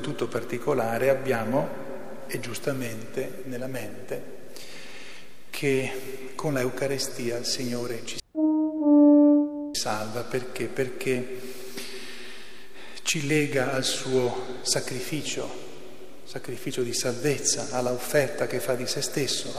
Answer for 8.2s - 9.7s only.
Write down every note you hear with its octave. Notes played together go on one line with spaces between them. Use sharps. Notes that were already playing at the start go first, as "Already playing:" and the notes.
D#4
D4